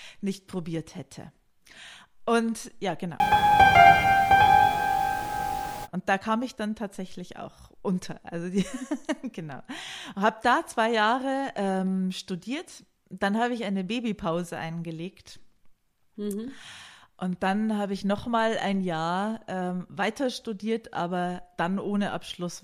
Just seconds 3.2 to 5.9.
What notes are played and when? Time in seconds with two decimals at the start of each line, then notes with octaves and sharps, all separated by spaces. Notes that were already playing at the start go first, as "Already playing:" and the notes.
Already playing: G5 G#5
3.32 G#5
3.60 G5
3.75 F5
3.86 G5
4.31 G5
4.40 G#5